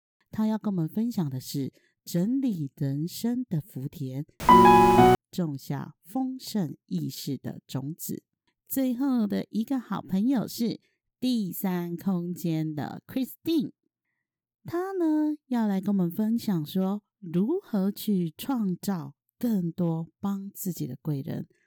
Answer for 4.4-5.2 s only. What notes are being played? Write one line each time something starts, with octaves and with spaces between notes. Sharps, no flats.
A#2 F#3 B5
G#5
B2 F#3 F#5